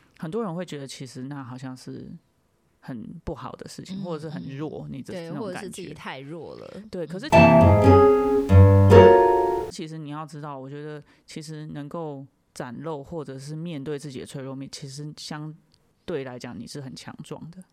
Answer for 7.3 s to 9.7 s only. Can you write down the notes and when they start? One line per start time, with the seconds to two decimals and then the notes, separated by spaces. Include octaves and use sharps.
7.32 C3 E3 A#3 E5 G5 A5
7.61 G#2
7.82 C4 C#4 G#4
8.49 G2
8.90 F4 F#4 A4 A#4 C#5